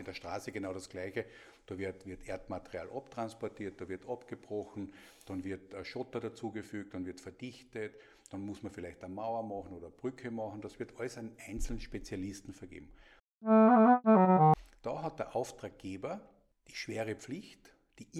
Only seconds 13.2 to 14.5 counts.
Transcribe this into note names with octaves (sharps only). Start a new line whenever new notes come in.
A3
B3
A3
B3
A3
F#3
F#3
D#3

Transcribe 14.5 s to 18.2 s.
Da hat der Auftraggeber die schwere Pflicht, die